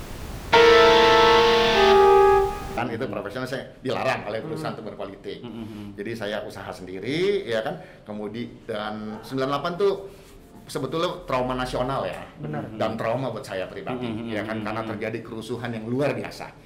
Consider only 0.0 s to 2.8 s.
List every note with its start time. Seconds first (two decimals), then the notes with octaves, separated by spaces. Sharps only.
0.53 F3 A3 E4 A4 A#4 E5
1.75 G4 G#4 G#5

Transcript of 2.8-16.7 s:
kan? Itu profesional saya dilarang oleh perusahaan untuk berpolitik. Mm-mm. Jadi saya usaha sendiri, ya kan? Kemudian dan 98 tuh sebetulnya trauma nasional ya. Benar. Dan trauma buat saya pribadi, Mm-mm, ya kan? Karena terjadi kerusuhan yang luar biasa.